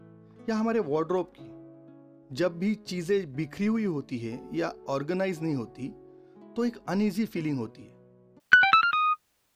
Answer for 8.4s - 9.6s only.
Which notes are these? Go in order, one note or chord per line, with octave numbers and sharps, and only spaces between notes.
F#6
G5
E6
F6
D#6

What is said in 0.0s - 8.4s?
या हमारे वार्ड्रोब की जब भी चीज़ें बिखरी हुई होती है या ऑर्गेनाइज नहीं होती तो एक अनईजी फीलिंग होती है।